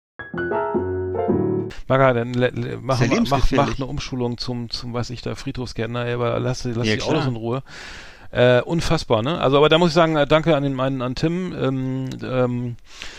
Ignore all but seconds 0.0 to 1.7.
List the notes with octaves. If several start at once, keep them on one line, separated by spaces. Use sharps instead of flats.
G#6
F2 F#6
G#4 E5 A5 A#5 E6 F6
F#2 F#3
A4 A#4 C5 F5
A2 D3 F#3 G3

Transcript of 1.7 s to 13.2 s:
Maga, dann mach, ja mach, mach, eine Umschulung zum, zum, weiß ich, da Friedhofsgärtner, aber lass, lass Ja, die klar. Autos in Ruhe. Äh, unfassbar, ne? Also, aber da muss ich sagen, äh, danke an den meinen, an Tim, ähm, ähm,